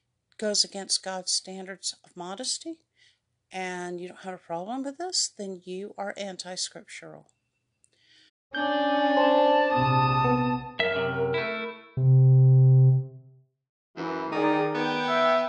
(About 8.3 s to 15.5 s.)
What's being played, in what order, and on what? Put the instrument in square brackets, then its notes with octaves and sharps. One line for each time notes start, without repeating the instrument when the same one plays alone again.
[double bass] C#4 [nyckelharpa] D4 D5 [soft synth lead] G6
[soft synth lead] C5 [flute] A5
[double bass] A#1 C3 [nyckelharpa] D#6
[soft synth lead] B3
[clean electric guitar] F#2 E5 [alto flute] A#4
[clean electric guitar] F#2 C3
[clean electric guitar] A3 E4 [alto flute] A#4
[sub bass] C3
[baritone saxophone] F#2 [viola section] E3
[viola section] D#3 G#4 D5 [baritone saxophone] D#4
[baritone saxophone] B3 [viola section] G5
[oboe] E5